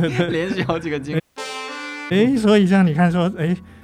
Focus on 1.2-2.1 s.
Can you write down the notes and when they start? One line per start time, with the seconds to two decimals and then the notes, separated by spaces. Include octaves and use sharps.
1.37 C4 A4 D5 A5 C6
1.68 D4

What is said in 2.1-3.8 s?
哎，所以像你看说，哎。